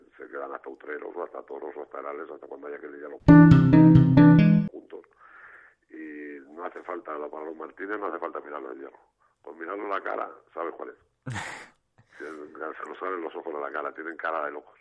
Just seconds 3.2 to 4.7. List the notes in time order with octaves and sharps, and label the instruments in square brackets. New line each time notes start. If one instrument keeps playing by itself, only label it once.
[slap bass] E3 [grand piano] D4
[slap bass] C3
[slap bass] E3 [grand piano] D#4
[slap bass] C3
[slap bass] E3 [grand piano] D4
[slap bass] G#3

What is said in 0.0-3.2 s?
se quedan hasta utreros o hasta toros o hasta herales, hasta cuando haya que lidiarlos